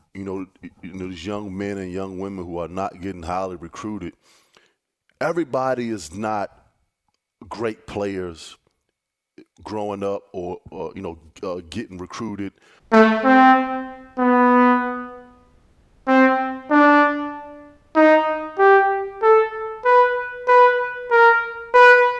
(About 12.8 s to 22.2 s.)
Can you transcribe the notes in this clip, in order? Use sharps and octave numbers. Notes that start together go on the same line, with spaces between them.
A3
C4
B3
C4
D4
D#4
G4
A4
B4
B4
A#4
B4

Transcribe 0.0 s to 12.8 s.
you know, you know, these young men and young women who are not getting highly recruited, everybody is not great players growing up or, or you know uh, getting recruited